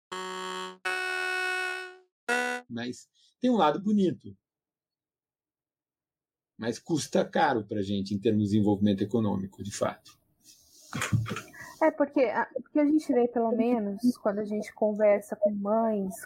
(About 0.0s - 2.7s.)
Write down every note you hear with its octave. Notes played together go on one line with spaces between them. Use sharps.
F#3
F#4
B3